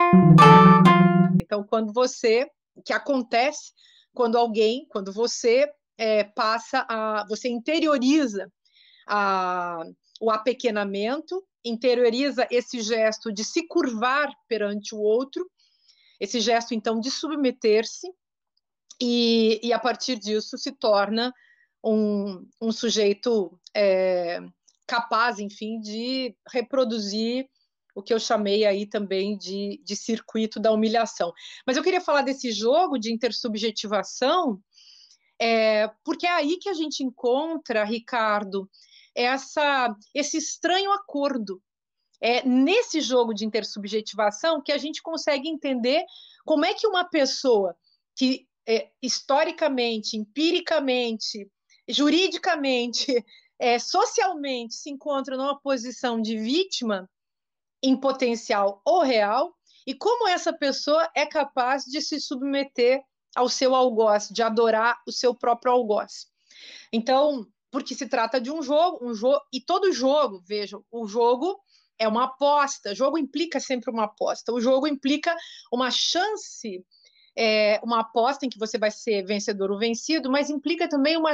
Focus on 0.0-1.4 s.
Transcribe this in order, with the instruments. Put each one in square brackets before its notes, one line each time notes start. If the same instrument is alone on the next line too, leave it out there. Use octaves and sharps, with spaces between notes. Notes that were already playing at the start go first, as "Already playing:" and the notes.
Already playing: [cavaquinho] F4
[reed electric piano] F#3
D#3 F3
[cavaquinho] A4 D5
[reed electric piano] E3 F#3
[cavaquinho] F4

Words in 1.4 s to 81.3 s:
Então, quando você, que acontece quando alguém, quando você é, passa a, você interioriza a, o apequenamento, interioriza esse gesto de se curvar perante o outro, esse gesto, então, de submeter-se, e, e, a partir disso se torna um, um sujeito é, capaz, enfim, de reproduzir o que eu chamei aí também de, de circuito da humilhação. Mas eu queria falar desse jogo de intersubjetivação, é, porque é aí que a gente encontra, Ricardo, essa, esse estranho acordo é nesse jogo de intersubjetivação que a gente consegue entender como é que uma pessoa que é, historicamente, empiricamente, juridicamente, é, socialmente se encontra numa posição de vítima em potencial ou real, e como essa pessoa é capaz de se submeter ao seu algoz, de adorar o seu próprio algoz. Então, porque se trata de um jogo, um jogo, e todo jogo, vejam, o jogo é uma aposta. O jogo implica sempre uma aposta. O jogo implica uma chance, é, uma aposta em que você vai ser vencedor ou vencido, mas implica também uma